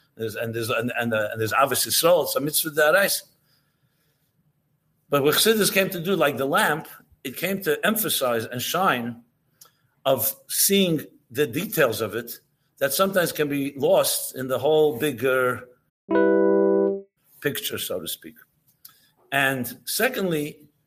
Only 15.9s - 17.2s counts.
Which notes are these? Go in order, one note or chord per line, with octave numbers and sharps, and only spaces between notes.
G3 E4 B4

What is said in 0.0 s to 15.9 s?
there's, and there's and, and, uh, and there's Avis Yisrael, it's a mitzvah da'arais. But what Chassidus came to do, like the lamp, it came to emphasize and shine of seeing the details of it that sometimes can be lost in the whole bigger